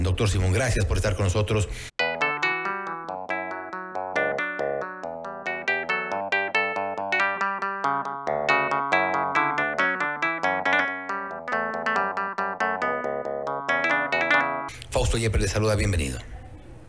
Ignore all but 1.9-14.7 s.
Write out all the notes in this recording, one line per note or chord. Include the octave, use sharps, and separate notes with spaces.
E2 B4
D3 A4
E3 F#4
G3
E3
F#2
F#2 E4
F#3
F#3
F#2
C#2 D4
F#3 D4
C#2
F#3
E2
G3
E2 F#4
E2 G4
F#3 A4
G2
G2 G4
G2 A4
G2
G2
F#4
G3 G4
G3
G3
C#3
C#3
D2
C#3 F#4
C#3
F#2 E4
C#3
D3 E4
D2 D4
F#3 C#4
D3 D4
E3 E4
F#2 C#4
F#2 C#4
D4
C#4
F#2
G3
E2
B3
E2 A3
E2
A3
F#2 G3
G3
F#2 G3
F#2 A3
C#2 B3
C#2
C#2
C#3
E2 C#4
E4
C#3 D4
E2 F#4
E4
C#3 D4
E4